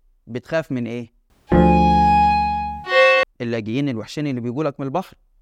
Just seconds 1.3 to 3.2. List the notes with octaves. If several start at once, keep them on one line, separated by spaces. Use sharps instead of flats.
D2 F3 G#5
F#4 C5